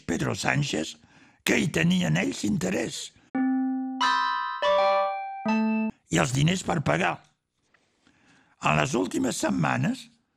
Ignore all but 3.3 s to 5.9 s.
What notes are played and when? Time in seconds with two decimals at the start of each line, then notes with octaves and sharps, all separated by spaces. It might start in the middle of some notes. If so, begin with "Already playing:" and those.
3.35 C4
4.01 B5 C6 D#6 E6 G6 A6
4.62 D5 B5 C#6 D6
4.78 G5
5.46 A3 A5